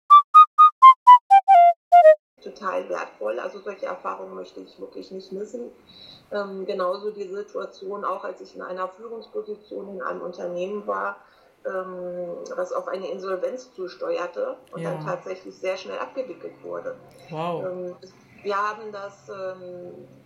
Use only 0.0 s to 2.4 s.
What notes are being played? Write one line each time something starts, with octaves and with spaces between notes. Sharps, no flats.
D6
D#6
D#6
C6
B5
G5
G5
F5
F5
D#5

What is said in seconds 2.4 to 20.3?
total wertvoll. Also solche Erfahrungen möchte ich wirklich nicht missen. Ähm, genauso die Situation, auch als ich in einer Führungsposition in einem Unternehmen war, ähm, was auf eine Insolvenz zusteuerte und ja. dann tatsächlich sehr schnell abgewickelt wurde. Wow. Ähm, wir haben das ähm,